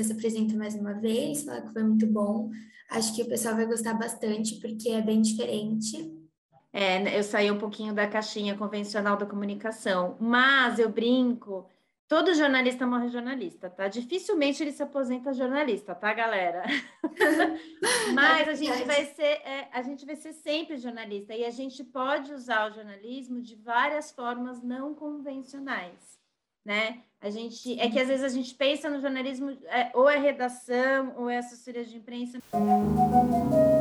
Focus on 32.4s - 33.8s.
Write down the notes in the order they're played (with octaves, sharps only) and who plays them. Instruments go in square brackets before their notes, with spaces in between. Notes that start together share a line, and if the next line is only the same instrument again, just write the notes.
[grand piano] G#3 [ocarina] F5
[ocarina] F#5
[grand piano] D#2
[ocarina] F#5
[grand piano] B3 [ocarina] F#5
[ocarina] F5
[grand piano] C#3
[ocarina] D#5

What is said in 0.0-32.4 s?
essa presença mais uma vez, falar que foi muito bom. Acho que o pessoal vai gostar bastante, porque é bem diferente é, eu saí um pouquinho da caixinha convencional da comunicação, mas eu brinco, todo jornalista morre jornalista, tá? Dificilmente ele se aposenta jornalista, tá, galera? mas a gente vai ser, é, a gente vai ser sempre jornalista e a gente pode usar o jornalismo de várias formas não convencionais, né? A gente é que às vezes a gente pensa no jornalismo é, ou é redação ou é assessoria de imprensa,